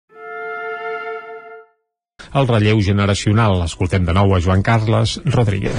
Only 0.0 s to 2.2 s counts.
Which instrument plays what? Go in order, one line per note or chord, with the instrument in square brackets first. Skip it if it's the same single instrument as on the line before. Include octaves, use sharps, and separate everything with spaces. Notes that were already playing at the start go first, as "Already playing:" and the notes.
[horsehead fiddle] A4 F5